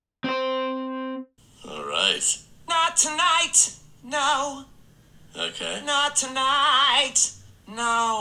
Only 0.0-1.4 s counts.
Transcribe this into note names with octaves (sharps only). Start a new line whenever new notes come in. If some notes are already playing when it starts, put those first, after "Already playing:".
C4 C5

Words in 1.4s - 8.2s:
all right. Not tonight. No, Okay. not tonight. No.